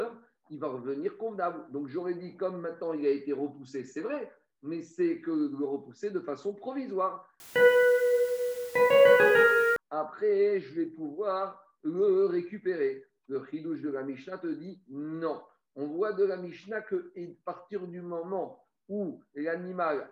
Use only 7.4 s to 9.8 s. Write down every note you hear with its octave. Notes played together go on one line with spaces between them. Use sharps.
B4
B4
C#5
B4
G#4
A#4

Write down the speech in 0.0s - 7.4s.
heures, il va revenir convenable. Donc, j'aurais dit, comme maintenant il a été repoussé, c'est vrai, mais c'est que le repousser de façon provisoire.